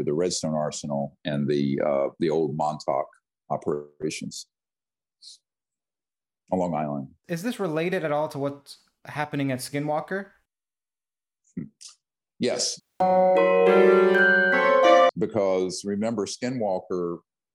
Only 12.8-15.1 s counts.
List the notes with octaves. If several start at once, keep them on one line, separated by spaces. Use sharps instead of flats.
F#3 F#5
E4 A#4 C6
G3 F#4 A4
F#6 G6
C4 A4 C#5 B6
E4 D5 F5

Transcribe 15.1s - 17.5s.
because remember, Skinwalker